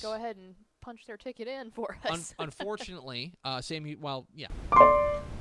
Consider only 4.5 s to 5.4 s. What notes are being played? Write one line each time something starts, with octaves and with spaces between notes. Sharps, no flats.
D5 C6 D6